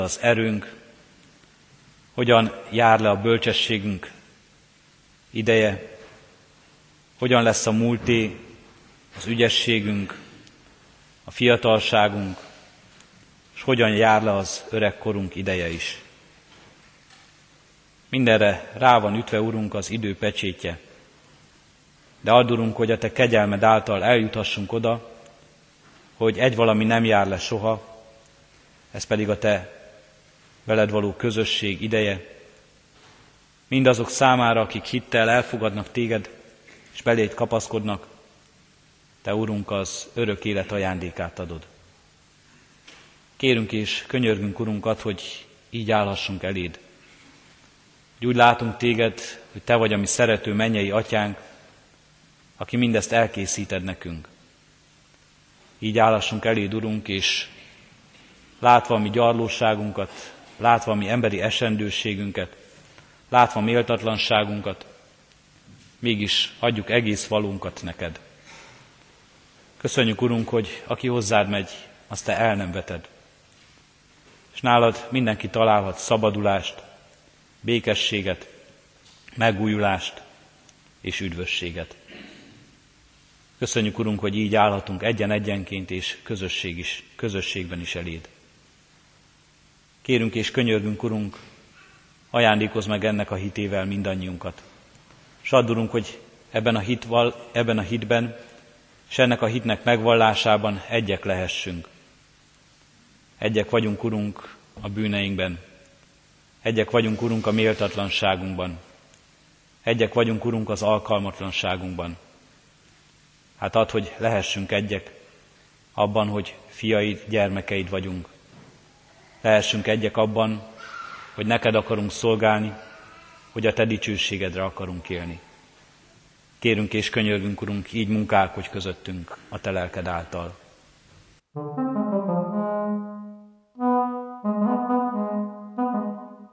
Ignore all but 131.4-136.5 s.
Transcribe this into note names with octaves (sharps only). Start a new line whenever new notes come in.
D3
C4
G#3
G3
F3
G#3
B3
G#3
G#3
B3
B3
G#3
B3
G#3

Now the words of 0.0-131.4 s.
az erőnk, hogyan jár le a bölcsességünk ideje, hogyan lesz a múlté, az ügyességünk, a fiatalságunk, és hogyan jár le az öregkorunk ideje is. Mindenre rá van ütve, Urunk, az idő pecsétje, de addurunk, hogy a Te kegyelmed által eljuthassunk oda, hogy egy valami nem jár le soha, ez pedig a Te veled való közösség ideje. Mindazok számára, akik hittel elfogadnak Téged, és beléd kapaszkodnak, Te, Urunk, az örök élet ajándékát adod. Kérünk és könyörgünk, Urunkat, hogy így állhassunk eléd. Hogy úgy látunk Téged, hogy Te vagy a mi szerető mennyei atyánk, aki mindezt elkészíted nekünk. Így állassunk eléd, Urunk, és látva a mi gyarlóságunkat, látva a mi emberi esendőségünket, látva a méltatlanságunkat, mégis adjuk egész valunkat neked. Köszönjük, Urunk, hogy aki hozzád megy, azt te el nem veted. És nálad mindenki találhat szabadulást, békességet, megújulást és üdvösséget. Köszönjük, Urunk, hogy így állhatunk egyen-egyenként és közösség is, közösségben is eléd. Kérünk és könyörgünk, Urunk, ajándékozz meg ennek a hitével mindannyiunkat. S addurunk, hogy ebben a, hitval, ebben a hitben, és ennek a hitnek megvallásában egyek lehessünk. Egyek vagyunk, Urunk, a bűneinkben. Egyek vagyunk, Urunk, a méltatlanságunkban. Egyek vagyunk, Urunk, az alkalmatlanságunkban. Hát add, hogy lehessünk egyek abban, hogy fiaid, gyermekeid vagyunk. Lehessünk egyek abban, hogy neked akarunk szolgálni, hogy a te dicsőségedre akarunk élni. Kérünk és könyörgünk, Urunk, így munkálkodj közöttünk a te lelked által.